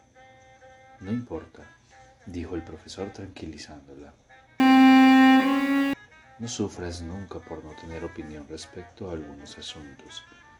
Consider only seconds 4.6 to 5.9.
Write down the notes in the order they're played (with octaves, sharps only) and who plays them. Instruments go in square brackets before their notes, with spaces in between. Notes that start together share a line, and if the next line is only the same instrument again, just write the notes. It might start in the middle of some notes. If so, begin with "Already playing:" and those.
Already playing: [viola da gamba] C4
C#4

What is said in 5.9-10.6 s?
No sufras nunca por no tener opinión respecto a algunos asuntos.